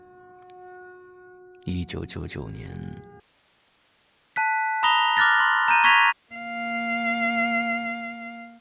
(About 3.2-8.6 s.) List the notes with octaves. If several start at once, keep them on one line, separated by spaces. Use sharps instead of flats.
A5 F#6 B6
A#5 B5 D#6 A#6 F7 G7
D6 F6 F#6 A6 A#6
C6
A#5 G6 D#7
C#6 G#6 A#6 B6 D#7 F7
A#3 F5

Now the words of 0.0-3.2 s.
一九九九年